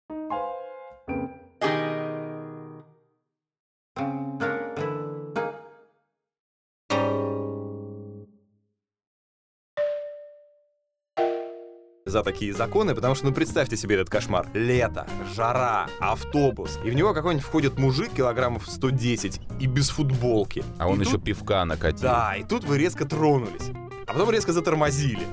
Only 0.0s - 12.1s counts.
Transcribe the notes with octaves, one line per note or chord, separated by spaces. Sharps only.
D#4
B4 C5 F5 G#5 C6
F2 C#3 A#3 B4 G5 D7
B2 D#3 B3 G4 G#4 D#5
C#3 C4
G#3 A#3 D4 A#4 C#5
D3 E3 E4
A#3 D#4 G#4
G#2 G3 C#4 G5 A#5
D5
F4 A#4 D#5 E5 F#5 G5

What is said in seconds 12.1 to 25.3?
за такие законы, потому что, ну, представьте себе этот кошмар. Лето, жара, автобус, и в него какой-нибудь входит мужик килограммов 110 и без футболки. А и он тут... еще пивка накатил. Да, и тут вы резко тронулись а потом резко затормозили.